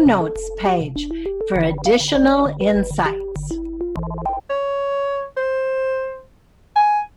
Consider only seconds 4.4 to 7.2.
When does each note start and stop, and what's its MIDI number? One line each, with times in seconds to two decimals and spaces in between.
4.50 5.24 73
5.37 6.22 72
6.76 7.00 80